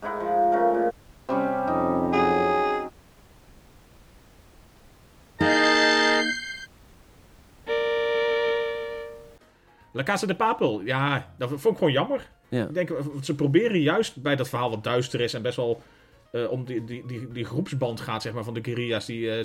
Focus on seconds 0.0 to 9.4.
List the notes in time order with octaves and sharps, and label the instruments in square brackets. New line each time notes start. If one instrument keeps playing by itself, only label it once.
[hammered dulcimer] G#2 D#4 E4 F#5
F3
C#3 A3 A#4
A#2
C3 G3 C#4
[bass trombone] F2 [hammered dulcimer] D#4
[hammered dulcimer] F#3 [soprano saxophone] G#4
[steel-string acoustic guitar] A#3 D#4 [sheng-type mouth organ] G#4 A#4 D#5 [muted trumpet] A5 [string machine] G6 C7
[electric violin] A#4 D5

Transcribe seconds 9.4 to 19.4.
La Casa de Papel, ja, dat vond ik gewoon jammer. Ja. Ik denk, ze proberen juist bij dat verhaal wat duister is en best wel eh, om die, die, die, die groepsband gaat, zeg maar, van de guerrilla's die eh,